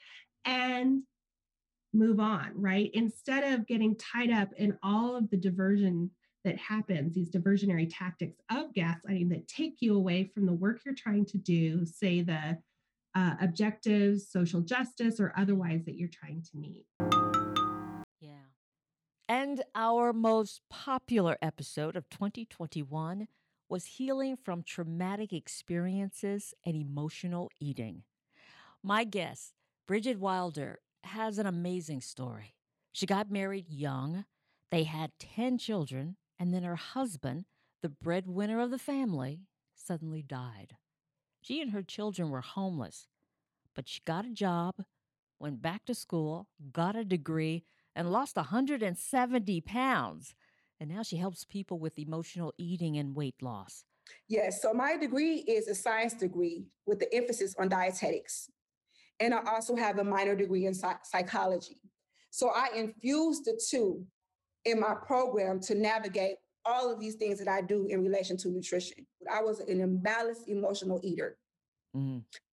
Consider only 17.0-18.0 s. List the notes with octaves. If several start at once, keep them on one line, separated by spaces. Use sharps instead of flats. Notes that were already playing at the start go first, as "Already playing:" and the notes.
Already playing: A#1 G#2 F3
D#6
E6
D#6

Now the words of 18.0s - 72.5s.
Yeah. And our most popular episode of 2021 was healing from traumatic experiences and emotional eating. My guest, Bridget Wilder, has an amazing story. She got married young, they had 10 children, and then her husband, the breadwinner of the family, suddenly died. She and her children were homeless, but she got a job, went back to school, got a degree, and lost 170 pounds. And now she helps people with emotional eating and weight loss. Yes, so my degree is a science degree with the emphasis on dietetics. And I also have a minor degree in psychology. So I infused the two in my program to navigate all of these things that I do in relation to nutrition. I was an imbalanced emotional eater. Mm.